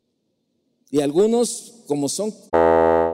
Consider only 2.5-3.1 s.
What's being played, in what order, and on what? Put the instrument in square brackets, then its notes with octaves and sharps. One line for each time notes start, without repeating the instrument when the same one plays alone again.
[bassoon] E2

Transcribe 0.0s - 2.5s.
Y algunos, como son,